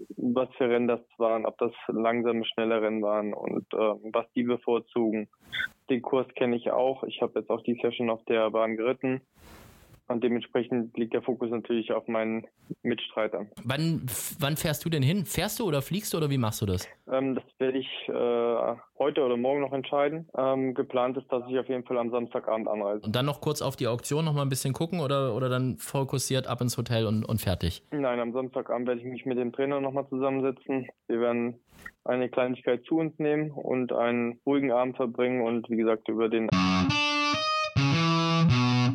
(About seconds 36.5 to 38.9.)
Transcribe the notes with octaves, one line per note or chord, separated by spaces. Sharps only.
F#2
D4
D#5
C#3
E3
B2